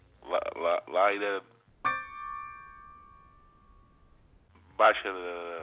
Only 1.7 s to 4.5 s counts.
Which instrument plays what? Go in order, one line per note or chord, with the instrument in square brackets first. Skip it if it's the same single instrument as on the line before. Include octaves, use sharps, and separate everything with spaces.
[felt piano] C#6 D6 G6 A6 D7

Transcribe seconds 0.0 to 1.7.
l'aire la, la,